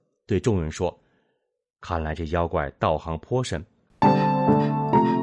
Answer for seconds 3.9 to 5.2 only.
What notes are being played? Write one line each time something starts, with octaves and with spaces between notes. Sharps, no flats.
D3 G3 C4 A5
D3 A3 D4
C3 F3 A3 A#5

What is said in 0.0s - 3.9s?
对众人说：“看来这妖怪道行颇深，